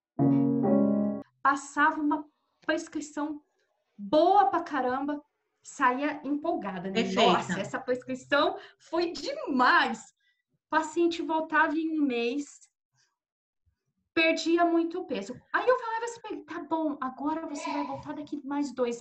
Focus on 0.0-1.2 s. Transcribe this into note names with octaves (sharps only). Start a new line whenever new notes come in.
C#3 A#3
G3 G#3 C#4 G4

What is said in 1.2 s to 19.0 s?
passava uma prescrição boa pra caramba, saía empolgada, né? Nossa, essa prescrição foi demais! O paciente voltava em um mês, perdia muito peso. Aí eu falava assim pra ele, tá bom, agora você vai voltar daqui mais dois